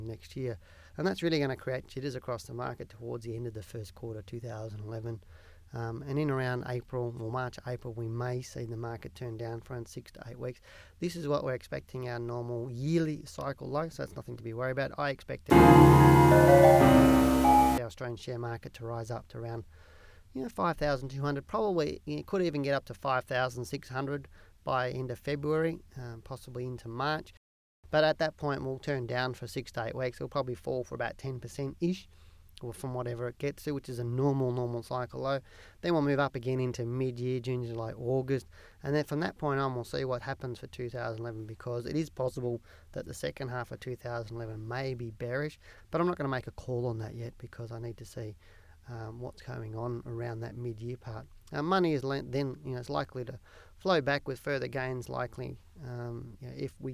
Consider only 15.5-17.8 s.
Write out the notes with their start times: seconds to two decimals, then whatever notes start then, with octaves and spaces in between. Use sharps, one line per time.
15.51 D#2 C#3 F3 G#3 G4
15.68 D#4
15.83 C#4
15.93 F4
16.00 D#4
16.15 F4
16.31 C5 D#5
16.48 C#5 F5
16.63 D#5 G5
16.80 C2 C3 G3
17.44 F5 G#5